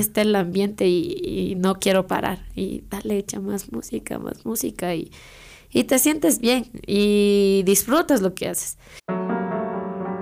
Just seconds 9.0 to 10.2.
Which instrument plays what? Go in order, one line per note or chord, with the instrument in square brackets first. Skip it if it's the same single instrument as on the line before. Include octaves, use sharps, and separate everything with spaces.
[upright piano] F#3 A3
G3 A#3
F#3 A3
G3
F#3
G3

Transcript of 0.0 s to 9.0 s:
está el ambiente y, y no quiero parar. Y dale, echa más música, más música y, y te sientes bien y disfrutas lo que haces.